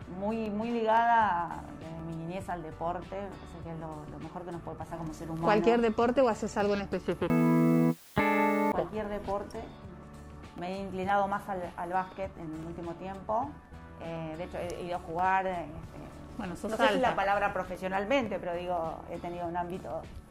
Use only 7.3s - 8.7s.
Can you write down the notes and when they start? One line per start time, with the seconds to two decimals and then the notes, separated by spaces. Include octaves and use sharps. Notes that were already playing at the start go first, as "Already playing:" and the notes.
Already playing: E3 B3 E4 A4
8.18 G#3 D4 A4